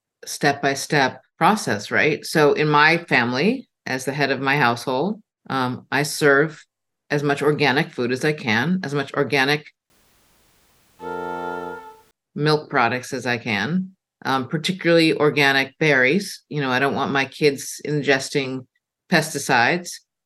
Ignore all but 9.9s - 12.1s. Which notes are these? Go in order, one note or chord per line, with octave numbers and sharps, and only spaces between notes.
F2 A4 A#4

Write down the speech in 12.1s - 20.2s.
milk products as I can, um, particularly organic berries. You know, I don't want my kids ingesting pesticides.